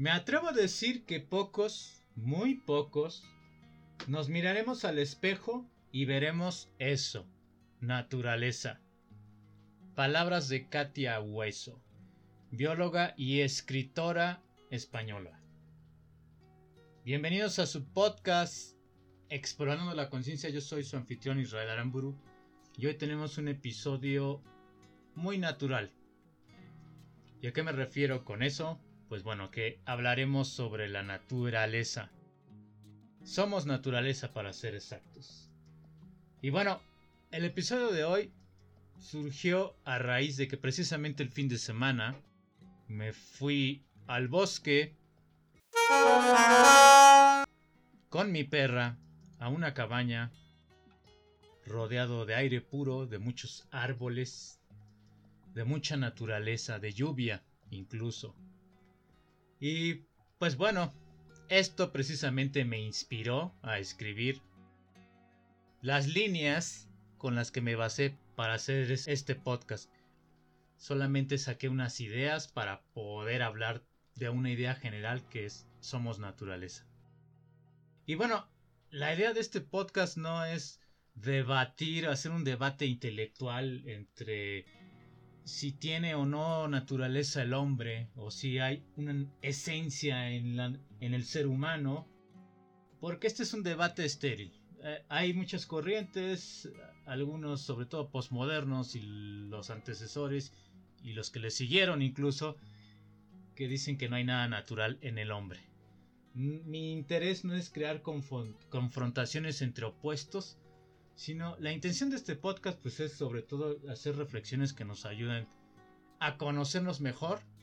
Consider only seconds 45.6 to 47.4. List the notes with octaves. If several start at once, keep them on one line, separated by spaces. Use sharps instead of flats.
A#4
C#4
B3
B3
A#3
B3
C#4